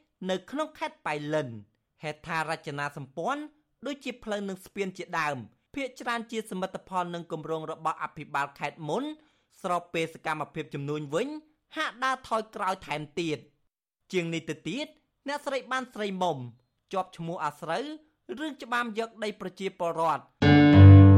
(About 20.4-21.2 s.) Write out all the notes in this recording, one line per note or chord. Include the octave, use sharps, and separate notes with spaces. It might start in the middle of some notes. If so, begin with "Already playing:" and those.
D3 D4
G2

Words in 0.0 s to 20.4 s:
នៅក្នុងខេត្តបៃលិនហេដ្ឋារចនាសម្ព័ន្ធដូចជាផ្លូវនិងស្ពានជាដើមភាគច្រើនជាសមិទ្ធផលនិងគម្រោងរបស់អភិបាលខេត្តមុនស្របពេលសកម្មភាពចំនួនវិញហាក់ដើរថយក្រោយថែមទៀតជាងនេះទៅទៀតអ្នកស្រីបានស្រីមុំជាប់ឈ្មោះអាស្រូវរឿងច្បាមយកដីប្រជាពលរដ្ឋ